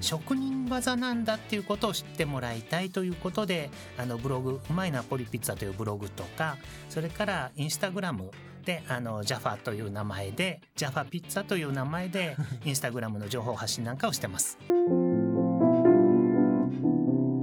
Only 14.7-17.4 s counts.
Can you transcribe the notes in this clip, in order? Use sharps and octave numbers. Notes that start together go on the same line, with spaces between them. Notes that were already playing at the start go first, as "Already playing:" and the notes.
Already playing: F4
F3 C4
A2
F3 C4
B2 E4
G3 B3 D4 F4
B2
G3 B3 D4
C3
E3 B3 D4
C3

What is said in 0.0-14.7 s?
職人技なんだっていうことを知ってもらいたいということであのブログ「うまいナポリピッツァ」というブログとかそれからインスタグラムであのジャファという名前でジャファピッツァという名前でインスタグラムの情報発信なんかをしてます。